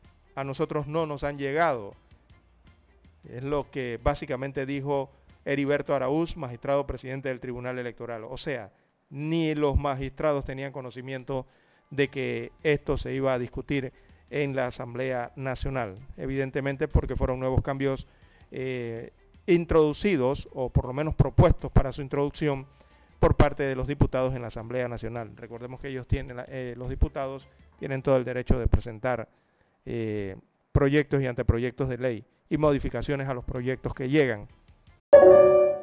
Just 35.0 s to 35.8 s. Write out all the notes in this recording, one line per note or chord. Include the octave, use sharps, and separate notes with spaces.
C#5
F#4
D5